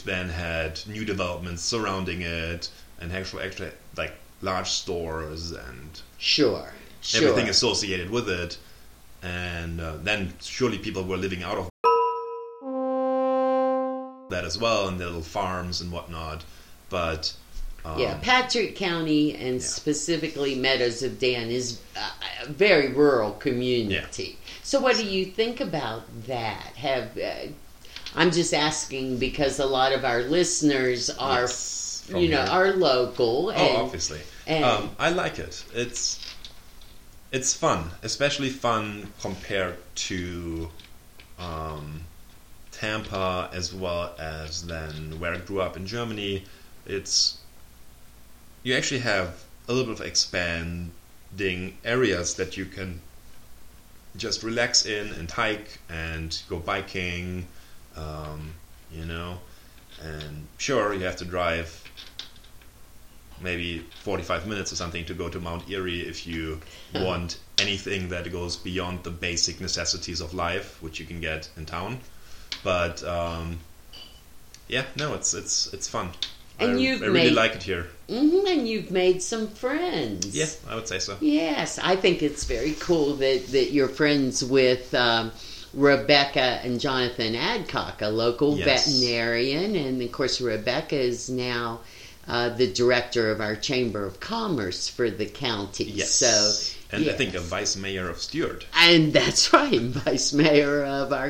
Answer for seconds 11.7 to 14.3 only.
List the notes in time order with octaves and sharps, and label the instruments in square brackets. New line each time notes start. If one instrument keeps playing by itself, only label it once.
[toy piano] A#4 B5
[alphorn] C4